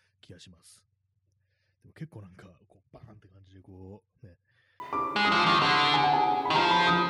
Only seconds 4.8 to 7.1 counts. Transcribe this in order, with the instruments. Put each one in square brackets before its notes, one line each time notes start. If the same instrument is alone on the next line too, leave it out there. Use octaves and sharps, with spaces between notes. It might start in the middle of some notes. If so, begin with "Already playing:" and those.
Already playing: [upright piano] B5
D6
[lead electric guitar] G#3
[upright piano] D#6
[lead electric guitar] F3 [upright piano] D6
[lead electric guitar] D#3 [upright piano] D6
[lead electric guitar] D3 [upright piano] D#6
[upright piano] G#5
F#5
G#5
B5
[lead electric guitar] D#3
[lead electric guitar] F3 [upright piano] A#5
[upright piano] B5
D#6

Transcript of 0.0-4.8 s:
気がします。でも結構なんか、こう、バーンって感じで、こう、ね、